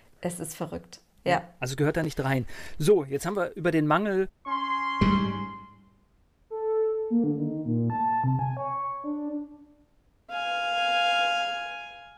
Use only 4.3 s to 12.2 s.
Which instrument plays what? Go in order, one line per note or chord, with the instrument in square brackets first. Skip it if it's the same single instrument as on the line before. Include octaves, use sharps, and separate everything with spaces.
[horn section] C#4 C6
[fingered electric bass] G#2 G3
[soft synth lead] A4
A#3
D3
D#3
A#2
A5
C3
G#5
C#5
D4
[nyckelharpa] F5 G#5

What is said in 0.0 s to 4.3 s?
Es ist verrückt. Ja. Also gehört da nicht rein. So, jetzt haben wir über den Mangel,